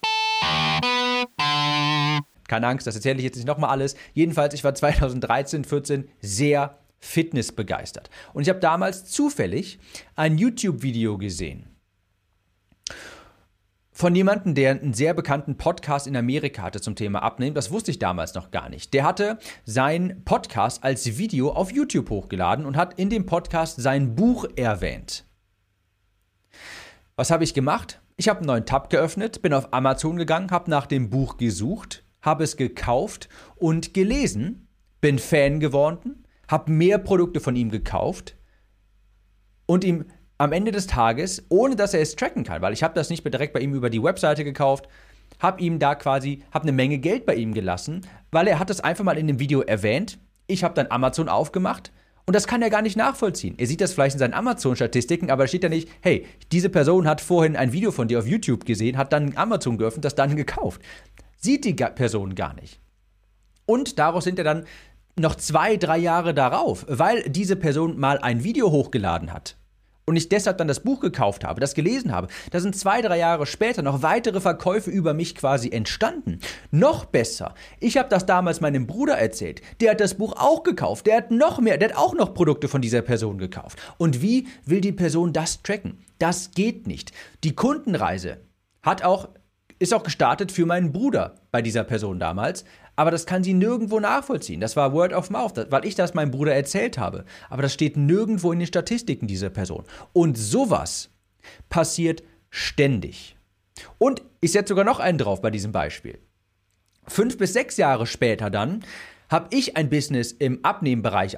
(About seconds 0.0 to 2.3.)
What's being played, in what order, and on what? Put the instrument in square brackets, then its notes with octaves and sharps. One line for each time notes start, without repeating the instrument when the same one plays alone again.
[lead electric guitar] A4
D#2
B3
D3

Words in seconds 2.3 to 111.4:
Keine Angst, das erzähle ich jetzt nicht nochmal alles. Jedenfalls, ich war 2013, 14 sehr fitnessbegeistert. Und ich habe damals zufällig ein YouTube-Video gesehen von jemandem, der einen sehr bekannten Podcast in Amerika hatte zum Thema Abnehmen. Das wusste ich damals noch gar nicht. Der hatte sein Podcast als Video auf YouTube hochgeladen und hat in dem Podcast sein Buch erwähnt. Was habe ich gemacht? Ich habe einen neuen Tab geöffnet, bin auf Amazon gegangen, habe nach dem Buch gesucht, habe es gekauft und gelesen, bin Fan geworden, habe mehr Produkte von ihm gekauft und ihm am Ende des Tages, ohne dass er es tracken kann, weil ich habe das nicht direkt bei ihm über die Webseite gekauft, habe ihm da quasi, habe eine Menge Geld bei ihm gelassen, weil er hat das einfach mal in dem Video erwähnt. Ich habe dann Amazon aufgemacht und das kann er gar nicht nachvollziehen. Er sieht das vielleicht in seinen Amazon-Statistiken, aber da steht ja nicht, hey, diese Person hat vorhin ein Video von dir auf YouTube gesehen, hat dann Amazon geöffnet, das dann gekauft. Sieht die Person gar nicht. Und daraus sind er dann noch zwei, drei Jahre darauf, weil diese Person mal ein Video hochgeladen hat und ich deshalb dann das Buch gekauft habe, das gelesen habe, da sind zwei, drei Jahre später noch weitere Verkäufe über mich quasi entstanden. Noch besser, ich habe das damals meinem Bruder erzählt, der hat das Buch auch gekauft, der hat noch mehr, der hat auch noch Produkte von dieser Person gekauft. Und wie will die Person das tracken? Das geht nicht. Die Kundenreise hat auch Ist auch gestartet für meinen Bruder bei dieser Person damals. Aber das kann sie nirgendwo nachvollziehen. Das war Word of Mouth, weil ich das meinem Bruder erzählt habe. Aber das steht nirgendwo in den Statistiken dieser Person. Und sowas passiert ständig. Und ich setze sogar noch einen drauf bei diesem Beispiel. Fünf bis sechs Jahre später dann habe ich ein Business im Abnehmbereich